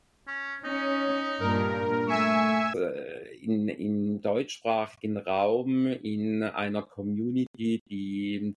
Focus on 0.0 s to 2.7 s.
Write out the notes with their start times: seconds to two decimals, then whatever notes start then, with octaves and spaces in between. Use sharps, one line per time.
0.27 C#4
0.64 C#4 D#4
1.40 G2 A#2 A#4
2.08 A3 E5 G#5 C#6 E6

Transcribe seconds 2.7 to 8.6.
äh, in, im deutschsprachigen Raum in einer Community, die